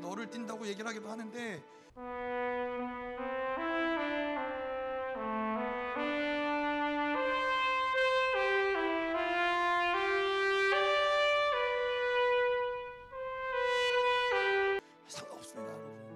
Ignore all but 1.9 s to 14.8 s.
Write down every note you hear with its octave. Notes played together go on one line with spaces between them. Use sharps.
B3
B3
C4
E4
D4
C4
A3
B3
D4
C5
C5
G4
E4
F4
G4
D5
B4
C5
B4
B4
G4